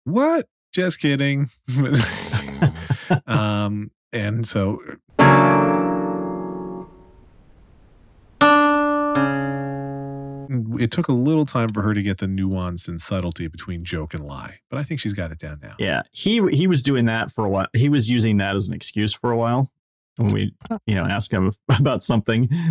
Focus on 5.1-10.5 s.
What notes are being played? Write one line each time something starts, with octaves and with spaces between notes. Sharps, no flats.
C#3 E3 F#3 A#3 D4 A4
D4
C#3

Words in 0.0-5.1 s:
What? Just kidding. um, and so